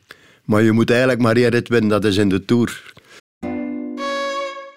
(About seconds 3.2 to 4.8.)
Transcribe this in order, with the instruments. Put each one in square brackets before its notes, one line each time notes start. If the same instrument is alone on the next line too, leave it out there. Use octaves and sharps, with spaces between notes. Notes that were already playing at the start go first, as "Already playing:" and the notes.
[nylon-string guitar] B3 D4 F4
[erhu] C#5